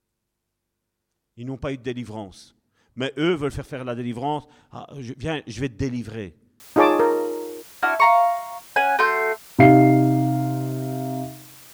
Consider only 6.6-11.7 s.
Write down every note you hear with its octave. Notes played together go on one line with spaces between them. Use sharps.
D#4 F4 G#4 C#5 A5 D6
A#4
D4 E4 F#4 F6
F5 A#5 C#6
C#4 F#5 G#5
A3 F#4 C6 G6
C3 D#4 F5 C7